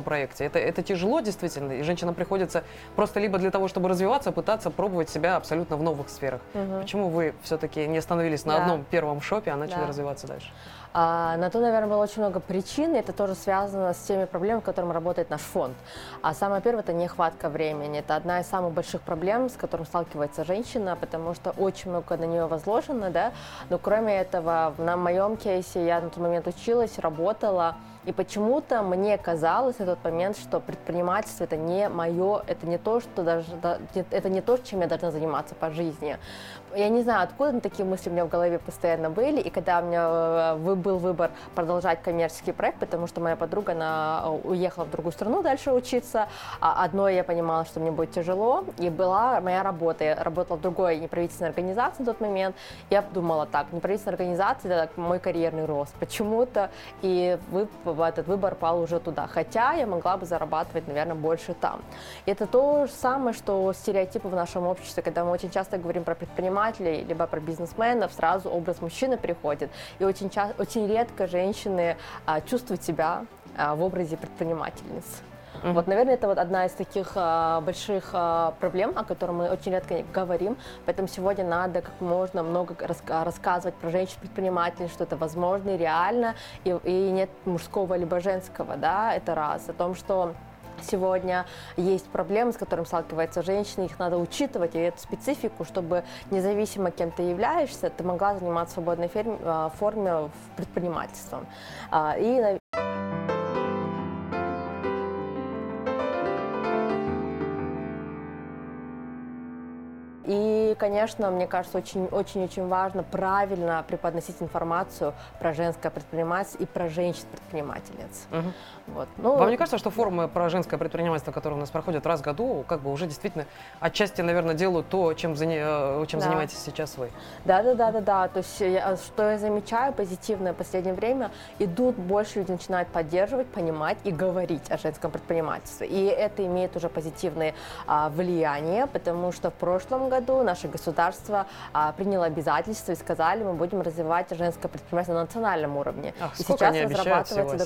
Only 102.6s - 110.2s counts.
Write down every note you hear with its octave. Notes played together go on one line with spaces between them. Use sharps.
E5
G2 B4 D5
G2
E3
G2 A4 C5
B3
G4 B4
G2
E3
F2
F2
C4 F4 A4
C4
G3
C4 G4 B4
F2
D3
C4
A3
A3
C4 A4 C5
B4 D5
C4
F4
D3 G4
A3 G4
A3 B4
F4 A4
A3
D3 G4
E2
A3
D3 G4
E2
A3